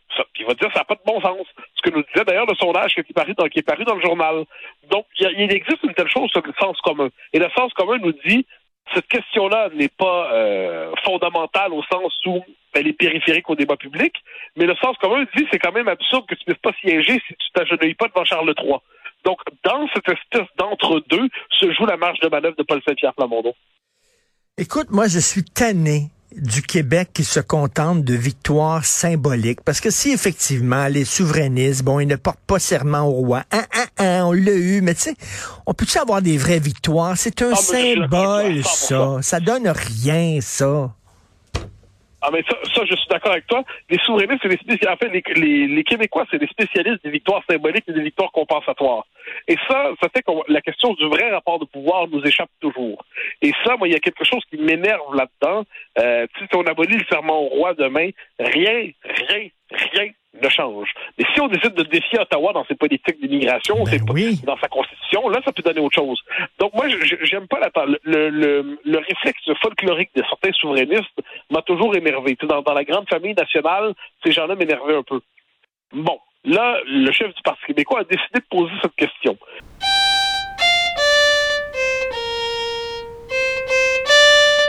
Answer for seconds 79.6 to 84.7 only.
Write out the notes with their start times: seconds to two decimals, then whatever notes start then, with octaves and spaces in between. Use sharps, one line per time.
79.82 G5
80.59 F5
80.98 D5
81.75 C5
82.13 A#4
83.30 C5
83.68 C5
84.06 D5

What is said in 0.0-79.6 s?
ça, il va dire, ça n'a pas de bon sens. Ce que nous disait d'ailleurs le sondage qui est paru dans, le journal. Donc, il, existe une telle chose, le sens commun. Et le sens commun nous dit, cette question-là n'est pas euh, fondamentale au sens où elle est périphérique au débat public, mais le sens commun dit c'est quand même absurde que tu ne puisses pas siéger si tu t'agenouilles pas devant Charles III. Donc, dans cette espèce d'entre-deux se joue la marge de manœuvre de Paul Saint-Pierre Plamondon. Écoute, moi, je suis tanné du Québec qui se contente de victoires symboliques. Parce que si effectivement les souverainistes, bon, ils ne portent pas serment au roi, hein, hein, hein, on l'a eu, mais tu sais, on peut-tu avoir des vraies victoires? C'est un ah, symbole, ça. Ça donne rien, ça. Ah, mais ça, ça je suis d'accord avec toi. Les souverainistes, c'est des spécialistes. En fait, les, les, les Québécois, c'est des spécialistes des victoires symboliques et des victoires compensatoires. Et ça, ça fait que la question du vrai rapport de pouvoir nous échappe toujours. Et ça, moi, il y a quelque chose qui m'énerve là-dedans. Euh, si on abolit le serment au roi demain, rien, rien, rien ne change. Mais si on décide de défier Ottawa dans ses politiques d'immigration, ben oui. dans sa constitution, là, ça peut donner autre chose. Donc moi, j'aime pas la le, le, le, réflexe folklorique de certains souverainistes m'a toujours énervé. Dans, la grande famille nationale, ces gens-là m'énervaient un peu. Bon, là, le chef du Parti québécois a décidé de poser cette question.